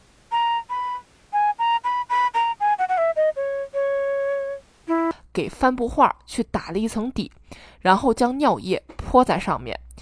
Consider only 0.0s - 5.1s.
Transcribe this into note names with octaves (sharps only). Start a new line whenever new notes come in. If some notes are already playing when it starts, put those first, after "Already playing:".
A#5
B5
G#5
A#5
B5
B5
A#5
G#5
F#5
F#5
E5
D#5
C#5
C#5
E4